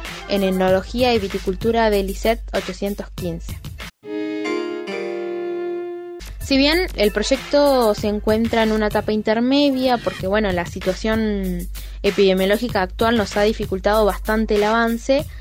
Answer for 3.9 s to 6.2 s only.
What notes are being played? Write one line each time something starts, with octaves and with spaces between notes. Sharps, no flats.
D#4 G#4
A#3 F4
D#3 G3 F4